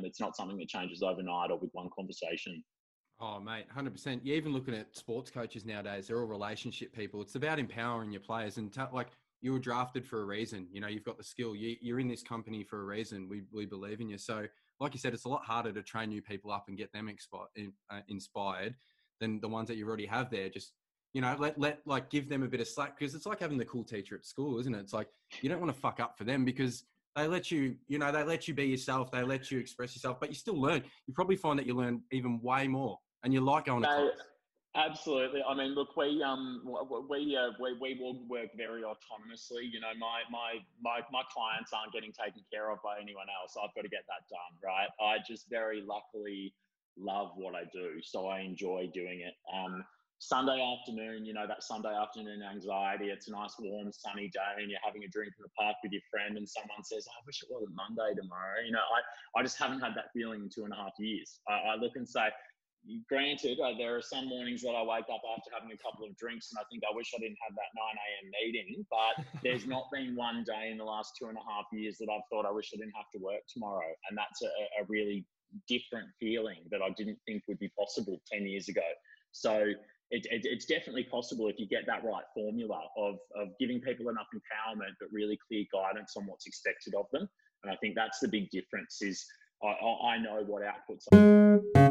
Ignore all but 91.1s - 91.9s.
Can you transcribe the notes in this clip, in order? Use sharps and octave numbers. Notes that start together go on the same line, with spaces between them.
G#3
C#3